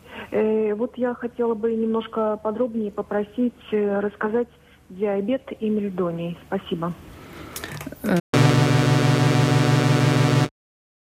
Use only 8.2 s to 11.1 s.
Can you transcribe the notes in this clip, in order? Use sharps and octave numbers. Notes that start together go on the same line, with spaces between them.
B2 D3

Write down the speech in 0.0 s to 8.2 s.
Э, вот я хотела бы немножко подробнее попросить э, рассказать диабет и мельдоний. Спасибо.